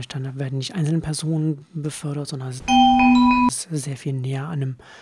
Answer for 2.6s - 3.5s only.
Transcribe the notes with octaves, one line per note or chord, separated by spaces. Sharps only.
B3 G5
B3
B5
B3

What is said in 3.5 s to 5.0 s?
ist sehr viel näher an einem,